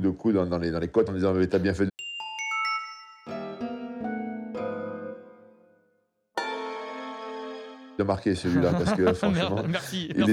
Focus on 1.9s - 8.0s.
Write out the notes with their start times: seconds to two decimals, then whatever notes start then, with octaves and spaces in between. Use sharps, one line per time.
1.99 F7
2.20 A5
2.39 C#7
2.51 E6
2.65 B6
3.26 D#2 G3 E5
3.61 A#3 B3
4.01 A3 D4 F#5
4.55 G#2 F3 B4
6.37 A3 C4 A4 A#4 D#5 A5 G#6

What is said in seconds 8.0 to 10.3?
le marquer celui-là, parce que franchement, Merci. il merci.